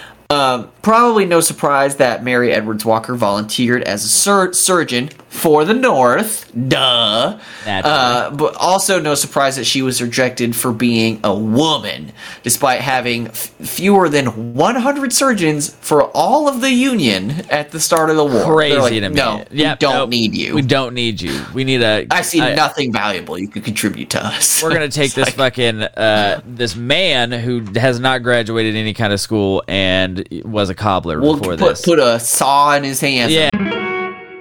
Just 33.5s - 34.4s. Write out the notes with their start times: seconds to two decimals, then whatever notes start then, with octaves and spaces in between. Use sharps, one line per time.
33.53 G#3
33.59 G3
33.65 E4
33.71 A#4
33.77 F#4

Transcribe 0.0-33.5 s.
Um, probably no surprise that Mary Edwards Walker volunteered as a sur- surgeon for the North. Duh. Uh, but also no surprise that she was rejected for being a woman, despite having f- fewer than 100 surgeons for all of the Union at the start of the war. Crazy like, to me. No, Yep, we don't nope. need you. We don't need you. We need a. I see nothing valuable you could contribute to us. We're gonna take this fucking uh, this man who has not graduated any kind of school and was a cobbler We'll before put, this. put a saw in his hands Yeah.